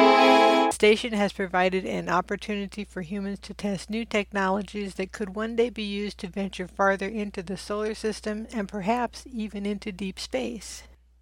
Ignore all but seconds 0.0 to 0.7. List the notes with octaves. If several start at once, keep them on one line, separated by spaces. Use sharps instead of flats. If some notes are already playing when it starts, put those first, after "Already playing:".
Already playing: A3 C4 E4 G#4
G#5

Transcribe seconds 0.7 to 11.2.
station has provided an opportunity for humans to test new technologies that could one day be used to venture farther into the solar system and perhaps even into deep space.